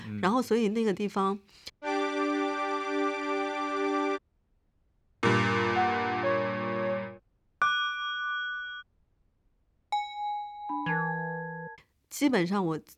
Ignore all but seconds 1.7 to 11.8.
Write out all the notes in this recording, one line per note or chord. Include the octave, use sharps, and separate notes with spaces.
D4 G4 D6
G2 A#2
F#5
C#5
D6 F#6
G#5
D4 B5
E3 A#4 A5 G#6